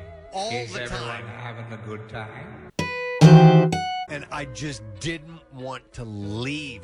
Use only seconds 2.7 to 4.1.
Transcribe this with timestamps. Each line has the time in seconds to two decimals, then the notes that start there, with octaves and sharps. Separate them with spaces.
2.79 B4
3.21 D#3 E3 E4 F#4 G4 C5
3.72 F#5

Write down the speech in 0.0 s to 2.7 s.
all Is the everyone time. having a good time?